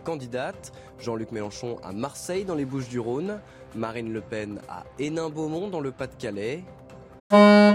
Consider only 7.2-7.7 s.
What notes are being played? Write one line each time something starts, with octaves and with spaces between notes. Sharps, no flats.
G#3